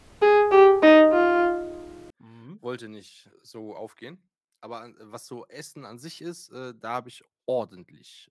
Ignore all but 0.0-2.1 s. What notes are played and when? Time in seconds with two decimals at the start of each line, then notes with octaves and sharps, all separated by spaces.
0.22 G#4
0.52 G4
0.83 D#4
1.12 F4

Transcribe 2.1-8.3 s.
wollte nicht so aufgehen. Aber an- was so Essen an sich ist, äh, da habe ich ordentlich